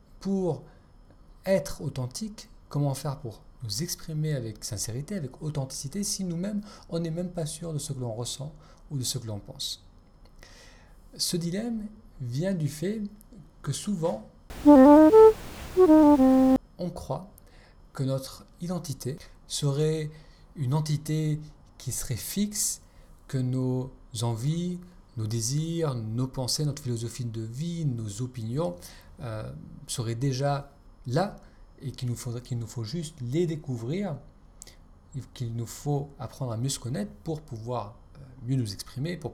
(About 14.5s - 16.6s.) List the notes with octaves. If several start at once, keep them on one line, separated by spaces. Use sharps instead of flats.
D4
C4
D4
D#4
A4
F#4
D#4
D4
C4